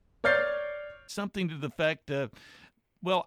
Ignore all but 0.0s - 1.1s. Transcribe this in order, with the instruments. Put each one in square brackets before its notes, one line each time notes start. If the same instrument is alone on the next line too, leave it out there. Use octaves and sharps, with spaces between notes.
[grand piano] C#5 D5 F6 G6 A6 C7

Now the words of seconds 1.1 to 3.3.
something to the effect of, Well,